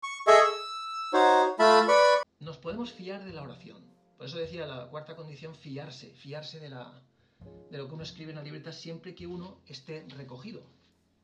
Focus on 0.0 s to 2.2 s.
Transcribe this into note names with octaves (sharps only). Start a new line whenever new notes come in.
C#6
G#4 A4 D#5 E5 C#6
E6
D#4 F#4 C5 C#5
A3 F4 E5 A5 B5
B4 D5 B5 C#6